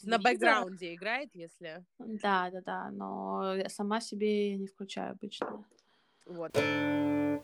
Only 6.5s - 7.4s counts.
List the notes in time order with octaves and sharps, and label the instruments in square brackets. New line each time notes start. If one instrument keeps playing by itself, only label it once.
[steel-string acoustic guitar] G#2 D3 D4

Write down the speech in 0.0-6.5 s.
телевизор... на бэкграунде играет, если... Да, да, да. Но я сама себе не включаю обычно. Вот,